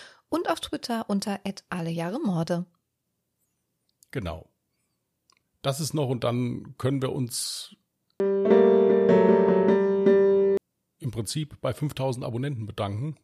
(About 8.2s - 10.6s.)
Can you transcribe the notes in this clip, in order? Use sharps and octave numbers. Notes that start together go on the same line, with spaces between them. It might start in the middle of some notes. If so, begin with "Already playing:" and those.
Already playing: G3
A3
G3 A#3
G3
F#3 A3
G3
F#3
G3
G3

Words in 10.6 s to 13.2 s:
im Prinzip bei 5000 Abonnenten bedanken.